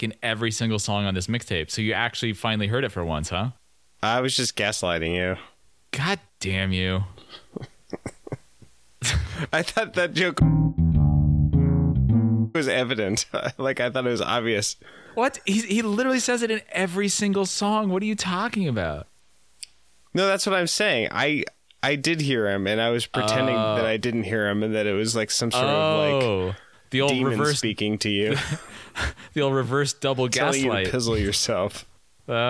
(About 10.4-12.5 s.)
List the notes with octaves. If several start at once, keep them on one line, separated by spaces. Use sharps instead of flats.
A#1 D#3 C4 C#4
E2
F#1 D2
E2 C#3
C2
A2 A#3